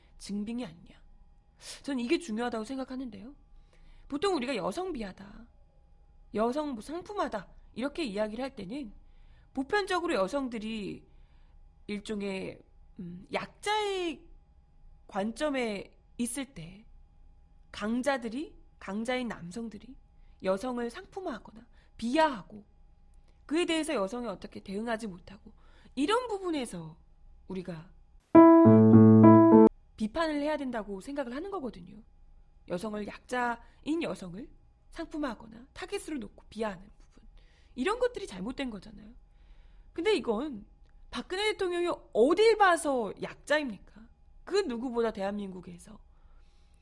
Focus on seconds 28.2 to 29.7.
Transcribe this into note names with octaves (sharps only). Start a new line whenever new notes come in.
E4
A2
A2
E4
A3